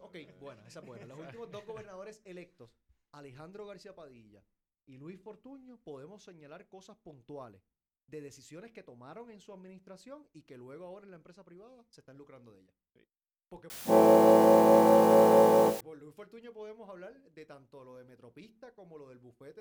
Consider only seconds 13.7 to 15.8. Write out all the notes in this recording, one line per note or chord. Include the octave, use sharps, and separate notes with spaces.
A2 E3 F#3 A3 C4